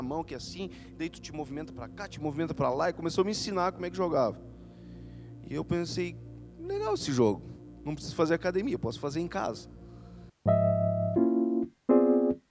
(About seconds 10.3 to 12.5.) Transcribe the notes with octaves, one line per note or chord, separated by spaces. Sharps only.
G#2 F3 D#5 E5
A#3 C#4 E4 F4
B3 C4 F4 G#4 D5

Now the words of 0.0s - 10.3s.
a mão que é assim, daí tu te movimenta para cá, te movimenta para lá e começou a me ensinar como é que jogava. E eu pensei, legal esse jogo. Não preciso fazer academia, posso fazer em casa.